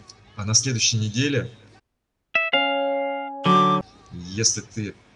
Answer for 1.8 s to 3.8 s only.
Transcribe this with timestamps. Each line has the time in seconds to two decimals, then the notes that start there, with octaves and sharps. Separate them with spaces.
2.35 E5
2.53 C#4 F5
3.46 D3 F#3 D6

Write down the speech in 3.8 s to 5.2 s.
если ты